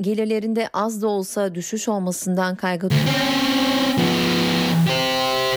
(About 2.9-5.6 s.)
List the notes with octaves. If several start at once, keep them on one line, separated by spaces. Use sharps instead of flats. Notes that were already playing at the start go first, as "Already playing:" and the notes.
D2
C4 C#4
F3 B3
G4 C5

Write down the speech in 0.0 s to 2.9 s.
gelirlerinde az da olsa düşüş olmasından kaygı